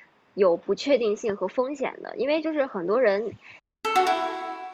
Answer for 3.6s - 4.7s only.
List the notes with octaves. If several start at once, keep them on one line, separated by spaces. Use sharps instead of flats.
A4
F#4
E4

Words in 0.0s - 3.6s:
有不确定性和风险的？因为就是很多人，